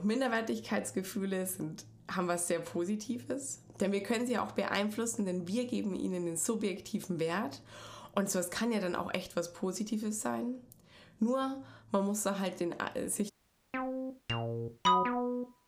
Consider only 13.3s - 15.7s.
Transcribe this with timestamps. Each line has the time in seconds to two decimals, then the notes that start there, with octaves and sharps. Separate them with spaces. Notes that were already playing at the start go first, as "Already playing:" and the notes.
13.74 C4
14.30 A#2 F7
14.85 F#3 B5 D#6
15.05 B3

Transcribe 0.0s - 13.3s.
Minderwertigkeitsgefühle sind haben was sehr Positives, denn wir können sie auch beeinflussen, denn wir geben ihnen den subjektiven Wert und so es kann ja dann auch echt was Positives sein. Nur man muss da halt den, sich